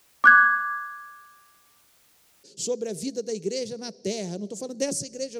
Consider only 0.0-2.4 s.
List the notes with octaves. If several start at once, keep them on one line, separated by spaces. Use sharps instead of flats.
D6 F#6 G#6